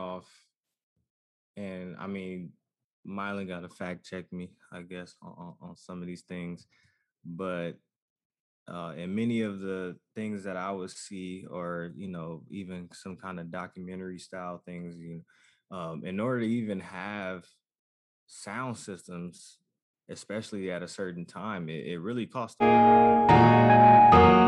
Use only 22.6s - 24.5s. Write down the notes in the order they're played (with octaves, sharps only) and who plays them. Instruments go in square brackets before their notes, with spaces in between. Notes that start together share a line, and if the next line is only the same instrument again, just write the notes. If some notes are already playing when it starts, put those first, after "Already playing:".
Already playing: [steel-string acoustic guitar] A#2 A#3 D#4 G#4 [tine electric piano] G#5
[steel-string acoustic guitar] A#2 G#3 D#4 F#4 [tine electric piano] A#5
[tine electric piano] G#5
[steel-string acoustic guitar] F#3 A#3 F#4 [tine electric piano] D#6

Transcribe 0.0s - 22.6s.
off, and I mean, Mylan got to fact check me, I guess, on, on some of these things, but uh, and many of the things that I would see, or you know, even some kind of documentary style things, you know, um, in order to even have sound systems especially at a certain time, it, it really costs